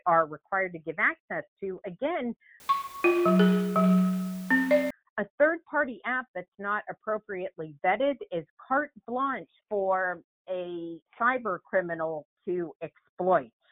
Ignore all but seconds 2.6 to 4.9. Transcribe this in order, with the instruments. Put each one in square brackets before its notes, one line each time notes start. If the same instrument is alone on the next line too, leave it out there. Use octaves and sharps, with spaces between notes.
[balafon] C#6
F4
F#3
G#4
F#3
C4
D5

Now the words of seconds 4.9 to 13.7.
a third party app that's not appropriately vetted is carte blanche for a cyber criminal to exploit.